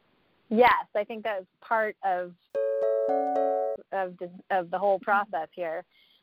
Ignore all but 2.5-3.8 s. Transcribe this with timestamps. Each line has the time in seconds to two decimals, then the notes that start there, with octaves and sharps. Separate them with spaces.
2.55 A4 C#5
2.82 A4 C#5 E5
3.08 C#4 D5 F#5
3.27 F#5
3.35 A4 C#5 E5